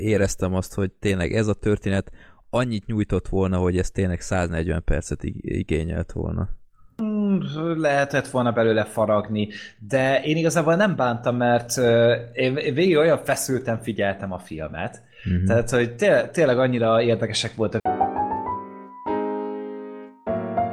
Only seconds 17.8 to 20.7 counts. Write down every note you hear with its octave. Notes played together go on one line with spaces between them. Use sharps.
G3 C4 D#4 F#4 A4 F#5
G5
G#5
A5
B5
G#3 C4 D#4 G#4 A#5
A2 F#3 A#3 E5
F5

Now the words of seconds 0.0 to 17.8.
éreztem azt, hogy tényleg ez a történet annyit nyújtott volna, hogy ez tényleg 140 percet igényelt volna. Hmm, lehetett volna belőle faragni, de én igazából nem bántam, mert én végig olyan feszülten figyeltem a filmet, uh-huh. tehát hogy tényleg annyira érdekesek voltak